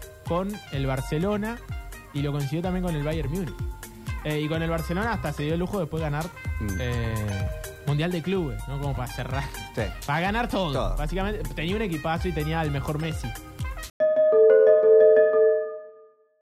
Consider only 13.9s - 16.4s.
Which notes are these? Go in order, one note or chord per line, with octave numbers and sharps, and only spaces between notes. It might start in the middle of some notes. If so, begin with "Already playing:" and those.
D#5
D#5
A4
C5
D#5
A4
D#5
D#5
A4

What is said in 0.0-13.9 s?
con el Barcelona y lo consiguió también con el Bayern Múnich. Eh, y con el Barcelona hasta se dio el lujo después de ganar Mm. eh, Mundial de Clubes, ¿no? Como para cerrar. Sí. Para ganar todo. Todo. Básicamente tenía un equipazo y tenía al mejor Messi.